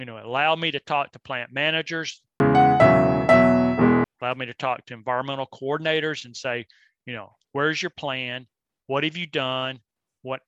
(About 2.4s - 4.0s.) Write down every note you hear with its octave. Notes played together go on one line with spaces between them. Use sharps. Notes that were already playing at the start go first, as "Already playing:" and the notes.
Already playing: E2 C#3 G#3
F#5
E1 E2 C#3 F#3 E5
E2 B2 F#3 E5
E1 E2 B2 G#3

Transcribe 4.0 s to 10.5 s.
allowed me to talk to environmental coordinators and say you know where's your plan? What have you done? What